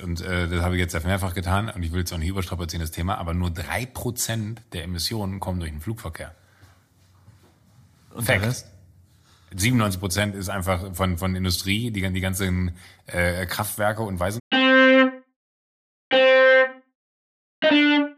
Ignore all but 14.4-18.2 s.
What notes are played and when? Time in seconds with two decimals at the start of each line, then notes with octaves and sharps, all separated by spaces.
14.53 C4
16.13 C4
17.64 D#4
17.71 D4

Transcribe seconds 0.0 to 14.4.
Und äh, das habe ich jetzt mehrfach getan. Und ich will jetzt auch nicht überstrapazieren, das Thema. Aber nur drei Prozent der Emissionen kommen durch den Flugverkehr. und Fact. der Rest 97 Prozent ist einfach von, von Industrie, die, die ganzen äh, Kraftwerke und weiß ich